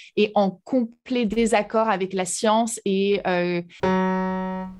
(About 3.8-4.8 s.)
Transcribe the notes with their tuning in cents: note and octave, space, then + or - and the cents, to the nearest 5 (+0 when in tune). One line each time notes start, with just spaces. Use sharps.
F#3 +15